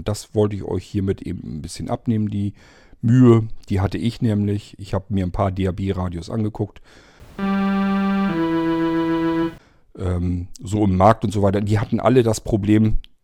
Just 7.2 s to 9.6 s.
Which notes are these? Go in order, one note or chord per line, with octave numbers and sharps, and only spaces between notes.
G3
E3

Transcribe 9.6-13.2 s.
ähm, so im Markt und so weiter. Die hatten alle das Problem,